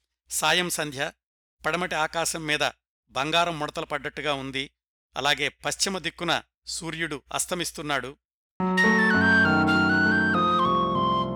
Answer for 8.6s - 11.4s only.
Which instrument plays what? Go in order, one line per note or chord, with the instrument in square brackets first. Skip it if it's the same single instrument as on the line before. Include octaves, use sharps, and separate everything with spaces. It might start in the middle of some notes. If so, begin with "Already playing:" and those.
Already playing: [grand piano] F#3
[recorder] A#6
[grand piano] A3
[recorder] A6
[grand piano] F#2 [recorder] F#6
[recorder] G6
[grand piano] D#3 [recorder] F6
[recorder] F6
[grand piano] F#3
[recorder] F#6
[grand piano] A3
[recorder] G6
[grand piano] F3 [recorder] D#6
[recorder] C6
[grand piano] C2 [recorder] C#6
[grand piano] C2 [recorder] C6